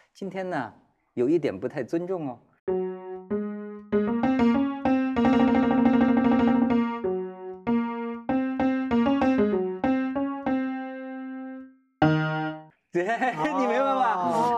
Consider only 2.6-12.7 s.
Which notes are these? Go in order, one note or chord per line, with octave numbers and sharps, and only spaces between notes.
F#3
G#3
G#3
A#3
C4
A#3
C#4
C4
A#3
C4
A#3
C4
A#3
C4
A#3
C4
A#3
C4
A#3
C4
A#3
C4
A#3
C4
A#3
C4
A#3
C4
A#3
F#3
A#3
C4
C4
A#3
C#4
C4
G#3
F#3
C4
C#4
C4
D#3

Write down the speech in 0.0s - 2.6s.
今天呢有一点不太尊重哦。